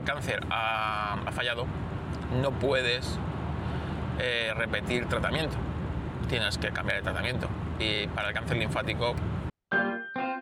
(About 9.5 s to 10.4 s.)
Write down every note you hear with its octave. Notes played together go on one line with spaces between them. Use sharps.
G3 A#3 F4 G6
C4 F4 C5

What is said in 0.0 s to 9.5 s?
cáncer ha, fallado, no puedes eh, repetir tratamiento, tienes que cambiar de tratamiento y para el cáncer linfático